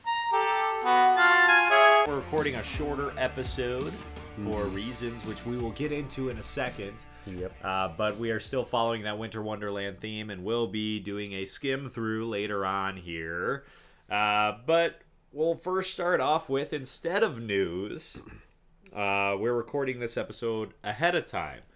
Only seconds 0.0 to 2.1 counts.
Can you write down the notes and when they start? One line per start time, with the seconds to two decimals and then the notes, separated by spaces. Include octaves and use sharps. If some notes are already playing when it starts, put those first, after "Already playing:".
0.06 A#5
0.33 G4 A4
0.84 B3 F#4
1.16 F4 F#4 A5
1.48 F4 G#5
1.70 G#4 C#5 E5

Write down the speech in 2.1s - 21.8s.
We're recording a shorter episode for Hmm. reasons which we will get into in a second. Yep. Uh, but we are still following that Winter Wonderland theme and we'll be doing a Skym through later on here. Uh, but we'll first start off with instead of news, uh, we're recording this episode ahead of time.